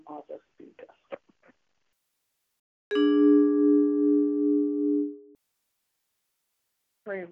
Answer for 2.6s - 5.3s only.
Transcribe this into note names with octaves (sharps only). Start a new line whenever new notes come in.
D4 G#4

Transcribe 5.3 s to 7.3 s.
Praise